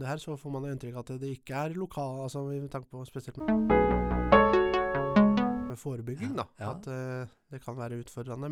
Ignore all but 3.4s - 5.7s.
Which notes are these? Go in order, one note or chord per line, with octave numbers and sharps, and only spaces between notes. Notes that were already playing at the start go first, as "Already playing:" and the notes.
Already playing: D#4
A3
B1 G#4 B4
B1
B1
G#3 A4 C#5
F#4
F#4
C#3
G#3
B3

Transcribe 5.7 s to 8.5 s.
med forebygging, da. Ja. At uh, det kan være utfordrende.